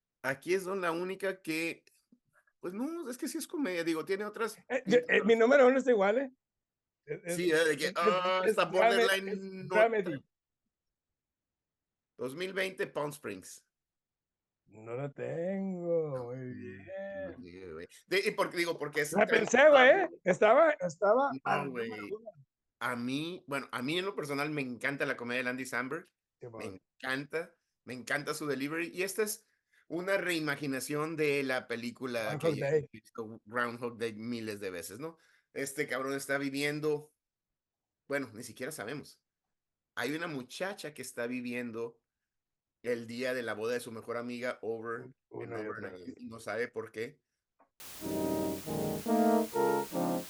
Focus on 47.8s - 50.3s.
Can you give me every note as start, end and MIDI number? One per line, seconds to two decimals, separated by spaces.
48.02 48.57 33
48.02 48.57 42
48.02 48.57 48
48.02 48.57 55
48.02 48.57 63
48.66 48.95 34
48.66 48.95 42
48.66 48.95 50
48.66 48.95 51
48.66 48.95 56
49.06 49.41 57
49.06 49.41 58
49.06 49.41 63
49.54 49.80 49
49.54 49.80 56
49.54 49.80 65
49.54 49.80 69
49.54 49.80 70
49.93 50.17 49
49.93 50.17 53
49.93 50.17 56
49.93 50.17 60
49.93 50.17 62
49.93 50.17 63